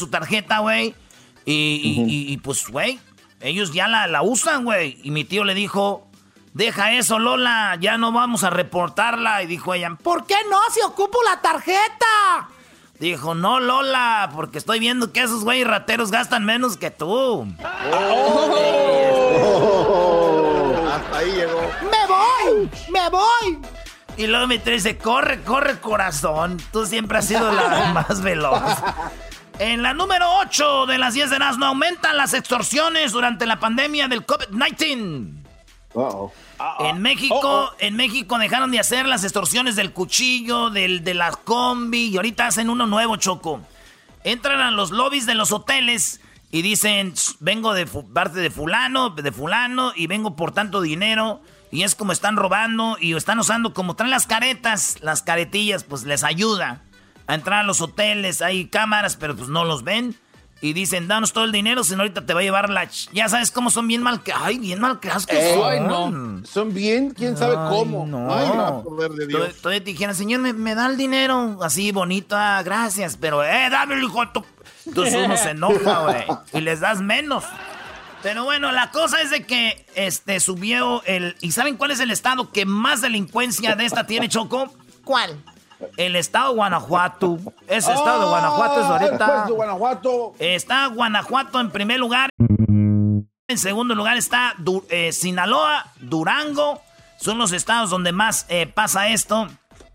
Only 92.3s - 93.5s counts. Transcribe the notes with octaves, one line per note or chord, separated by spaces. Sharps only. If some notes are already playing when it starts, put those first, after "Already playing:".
A#2
G#2
A2
G#2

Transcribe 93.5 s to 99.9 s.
En segundo lugar está eh, Sinaloa, Durango. Son los estados donde más eh, pasa esto.